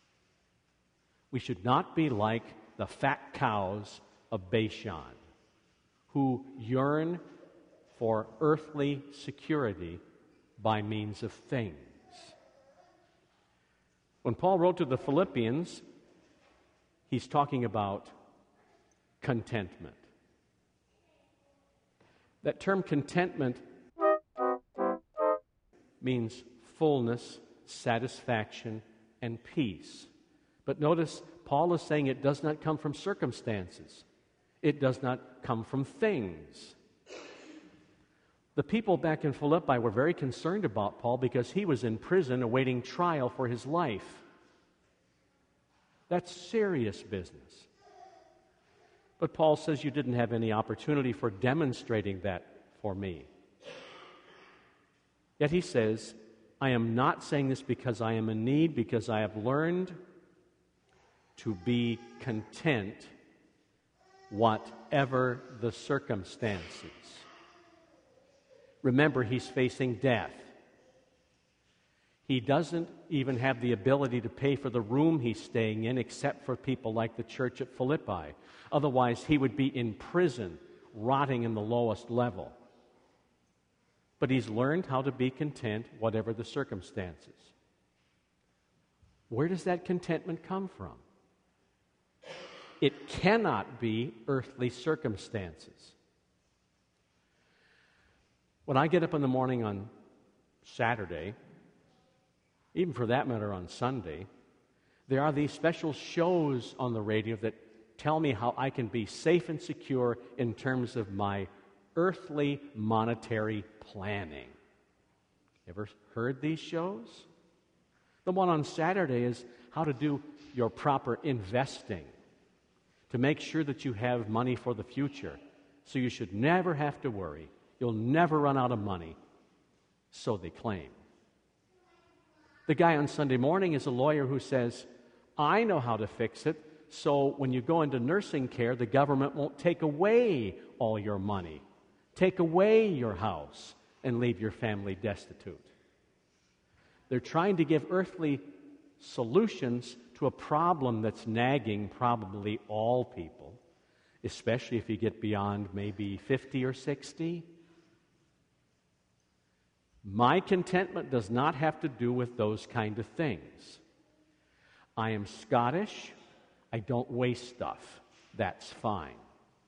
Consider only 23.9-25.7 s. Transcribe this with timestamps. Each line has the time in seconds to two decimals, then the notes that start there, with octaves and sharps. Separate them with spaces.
23.99 E4 G4 D#5
24.38 C4 F#4 B4 D#5 F#5
24.78 G3 B3 E4 G4 C5
25.18 D#4 A4 C5 D#5